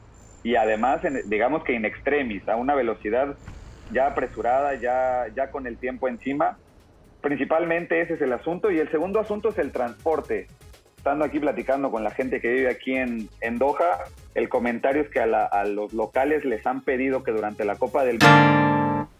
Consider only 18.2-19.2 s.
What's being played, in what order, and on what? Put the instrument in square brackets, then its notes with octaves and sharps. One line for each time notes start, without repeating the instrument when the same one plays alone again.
[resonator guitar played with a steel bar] G#2 D3 A#3 D4